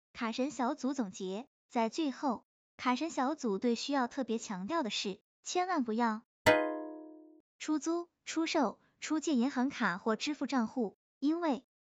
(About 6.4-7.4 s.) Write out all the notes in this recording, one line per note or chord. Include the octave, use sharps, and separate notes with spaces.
D#4 F4 G#4 B4 D#5